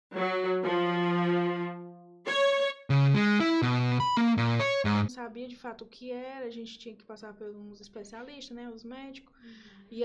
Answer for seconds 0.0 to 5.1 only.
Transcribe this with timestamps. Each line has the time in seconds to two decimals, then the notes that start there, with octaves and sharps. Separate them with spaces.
0.16 F#3
0.63 F3
2.26 C#5
2.90 C#3
3.14 G#3
3.40 E4
3.62 B2
4.00 B5
4.17 A#3
4.38 A#2
4.59 C#5
4.85 G#2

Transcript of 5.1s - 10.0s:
sabia de fato o que era, a gente tinha que passar por uns especialistas, né? Os médicos. E